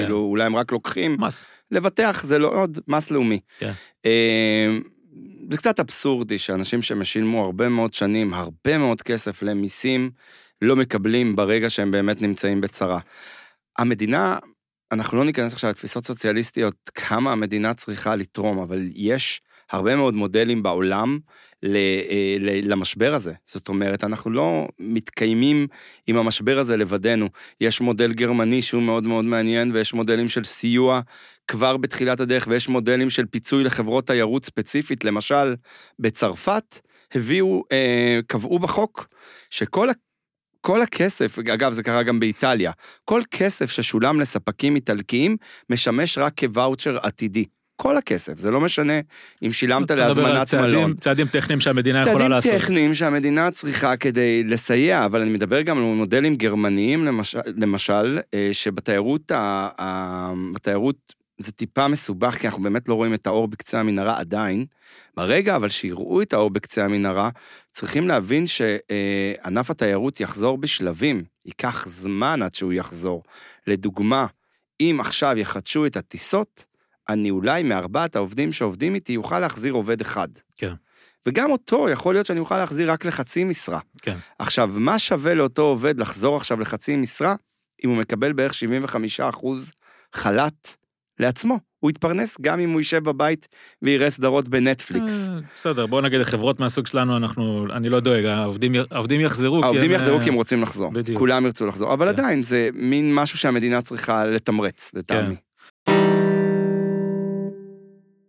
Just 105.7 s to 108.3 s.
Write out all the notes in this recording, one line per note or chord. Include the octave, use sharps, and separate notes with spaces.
E3 G3 D#4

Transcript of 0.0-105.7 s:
כאילו אולי הם רק לוקחים. מס. לבטח זה לא עוד מס לאומי. כן. אה, זה קצת אבסורדי שאנשים שמשילמו הרבה מאוד שנים, הרבה מאוד כסף למיסים, לא מקבלים ברגע שהם באמת נמצאים בצרה. המדינה, אנחנו לא ניכנס עכשיו לתפיסות סוציאליסטיות, כמה המדינה צריכה לתרום, אבל יש הרבה מאוד מודלים בעולם אה, למשבר הזה. זאת אומרת, אנחנו לא מתקיימים עם המשבר הזה לבדנו. יש מודל גרמני שהוא מאוד מאוד מעניין, ויש מודלים של סיוע כבר בתחילת הדרך, ויש מודלים של פיצוי לחברות תיירות ספציפית. למשל, בצרפת הביאו, אה, קבעו בחוק שכל כל הכסף, אגב זה קרה גם באיטליה, כל כסף ששולם לספקים איטלקיים משמש רק כוואוצ'ר עתידי. כל הכסף, זה לא משנה אם שילמת להזמנת מלון. צעדים טכניים שהמדינה יכולה לעשות. צעדים טכניים שהמדינה צריכה כדי לסייע, אבל אני מדבר גם על מודלים גרמניים, למשל, למשל אה, שבתיירות, בתיירות זה טיפה מסובך, כי אנחנו באמת לא רואים את האור בקצה המנהרה עדיין. ברגע אבל שיראו את האור בקצה המנהרה, צריכים להבין שענף התיירות יחזור בשלבים, ייקח זמן עד שהוא יחזור. לדוגמה, אם עכשיו יחדשו את הטיסות, אני אולי מארבעת העובדים שעובדים איתי יוכל להחזיר עובד אחד. כן. וגם אותו יכול להיות שאני אוכל להחזיר רק לחצי משרה. כן. עכשיו, מה שווה לאותו עובד לחזור עכשיו לחצי משרה, אם הוא מקבל בערך 75 אחוז חל"ת לעצמו? הוא יתפרנס גם אם הוא יישב בבית ויראה סדרות בנטפליקס. אה, בסדר, בוא נגיד לחברות מהסוג שלנו, אנחנו, אני לא דואג, העובדים, העובדים יחזרו. העובדים יחזרו כי הם רוצים לחזור. בדיוק. כולם ירצו לחזור, אבל כן. עדיין זה מין משהו שהמדינה צריכה לתמרץ, לטעמי.